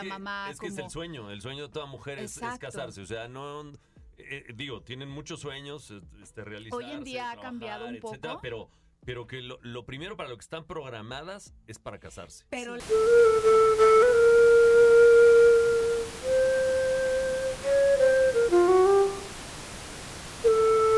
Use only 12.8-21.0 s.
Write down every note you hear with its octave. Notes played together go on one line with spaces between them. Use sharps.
A4
A#4
A4
A4
A4
B4
A#4
C5
C#5
C5
A#4
F4
F#4
G4
A#4
A4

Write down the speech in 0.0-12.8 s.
que- mamá. Es que es el sueño, el sueño de toda mujer es, es casarse. O sea, no. Eh, digo, tienen muchos sueños, este, realizarse. Hoy en día ha cambiado un etcétera, poco. pero, pero que lo, lo primero para lo que están programadas es para casarse. Pero Sí.